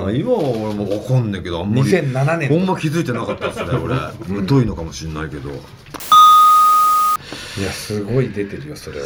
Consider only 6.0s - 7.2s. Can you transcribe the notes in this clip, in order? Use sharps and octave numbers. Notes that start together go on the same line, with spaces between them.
D#6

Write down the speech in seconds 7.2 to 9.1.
やすごい出てるよそれは。